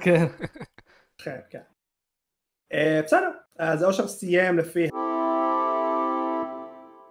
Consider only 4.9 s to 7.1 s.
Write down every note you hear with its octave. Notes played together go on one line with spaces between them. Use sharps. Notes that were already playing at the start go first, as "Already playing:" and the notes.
C4 E4 G4 A4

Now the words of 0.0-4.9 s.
כן. כן, כן. אה, בסדר, אז אושר סיים לפי